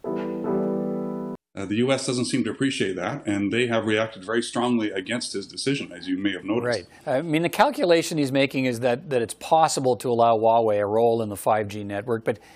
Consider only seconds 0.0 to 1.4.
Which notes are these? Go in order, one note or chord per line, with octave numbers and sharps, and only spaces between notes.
E3 G3 B3 E4 A4
E3 G3 B3 E4 A4